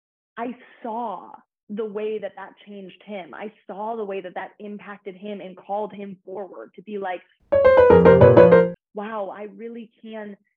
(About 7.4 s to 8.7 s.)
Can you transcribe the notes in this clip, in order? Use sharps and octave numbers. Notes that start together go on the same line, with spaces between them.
C#5
C5
B4
F2 G#4 A#4
C3 A#4 C5
A#2 B4 C#5
F3 B4 C#5
A#4 C5